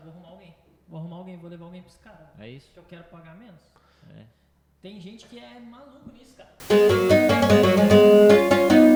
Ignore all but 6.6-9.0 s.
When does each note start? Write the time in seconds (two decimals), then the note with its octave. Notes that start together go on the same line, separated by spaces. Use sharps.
6.70 G#3 B3
6.89 F#3 A#3
7.09 B3 D#4
7.29 A#3 C#4
7.42 C#4
7.50 G#3 B3
7.63 F#3 A#3
7.77 F3 G#3
7.90 G#3 B3
8.29 C#4 F4
8.51 C#4 F4
8.70 B3 D#4